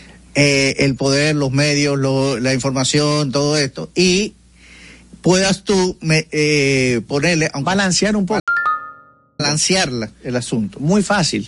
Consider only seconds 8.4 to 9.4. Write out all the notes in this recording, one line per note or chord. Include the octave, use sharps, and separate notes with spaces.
F6
A6
D#6